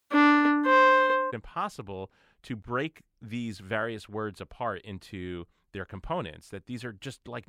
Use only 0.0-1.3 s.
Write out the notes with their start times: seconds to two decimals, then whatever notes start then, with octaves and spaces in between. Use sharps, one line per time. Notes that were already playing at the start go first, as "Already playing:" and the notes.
0.12 D4
0.66 C5